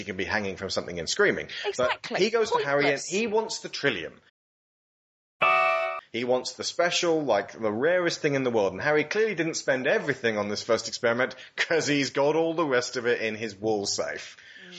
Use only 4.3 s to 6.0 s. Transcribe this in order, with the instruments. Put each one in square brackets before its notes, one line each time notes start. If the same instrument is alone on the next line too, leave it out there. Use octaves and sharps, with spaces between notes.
[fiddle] F#4 [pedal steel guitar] D5 E5 [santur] A#5 D6 D#6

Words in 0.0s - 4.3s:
can be hanging from something and screaming. Exactly. But he goes to Harry and he wants the tritium.